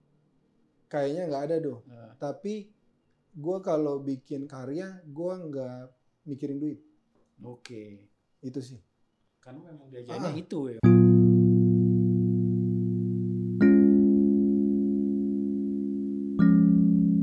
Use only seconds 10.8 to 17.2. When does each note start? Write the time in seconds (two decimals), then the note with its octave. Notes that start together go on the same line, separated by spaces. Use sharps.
10.83 A#2 F#3 B3 F4
13.61 G#3 C#4 F4
16.39 F3 G#3 C#4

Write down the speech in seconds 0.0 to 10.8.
kayaknya nggak ada doh. Eh, Tapi gue kalau bikin karya gue nggak mikirin duit. oke Itu sih. Karena memang diajarnya Ah, itu ya.